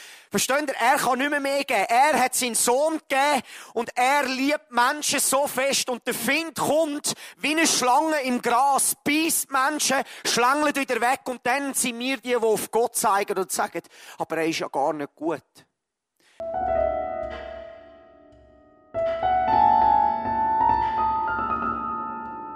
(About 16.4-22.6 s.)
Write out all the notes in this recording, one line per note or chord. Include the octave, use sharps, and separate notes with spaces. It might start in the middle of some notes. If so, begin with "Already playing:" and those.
Already playing: E5
F#5
F5
E5
D#5
E5
F#5
A5
G#5
G#5
A5
A#5
A5
D#6
F6
E6
D#6
E6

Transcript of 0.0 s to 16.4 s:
Versteht ihr? Er kann nicht mehr mehr geben. Er hat seinen Sohn gegeben und er liebt Menschen so fest und der Find kommt wie eine Schlange im Gras, beißt Menschen, schlängelt wieder weg und dann sind wir die, die auf Gott zeigen und sagen, aber er ist ja gar nicht gut.